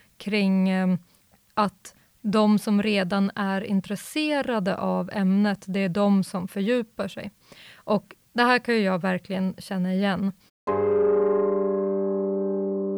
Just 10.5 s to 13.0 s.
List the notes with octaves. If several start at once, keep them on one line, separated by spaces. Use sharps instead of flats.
G2 G#4 C5